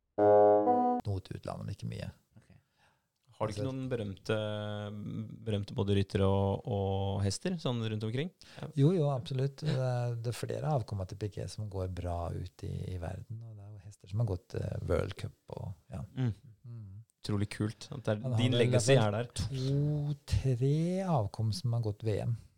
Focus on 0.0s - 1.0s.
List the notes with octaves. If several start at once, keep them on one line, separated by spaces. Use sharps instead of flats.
G#2
B3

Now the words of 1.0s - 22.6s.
noe til utlandet, men ikke mye. Har du ikke noen berømte, berømte både ryttere og, og hester sånn rundt omkring? Jo, jo, absolutt. Det er, det er flere avkomma til Piquet som går bra ut i, i verden. Og det er jo hester som har gått uh, World Cup og ja. Mm. Mm. Utrolig kult. At det er, din legacy er der. To-tre avkom som har gått VM.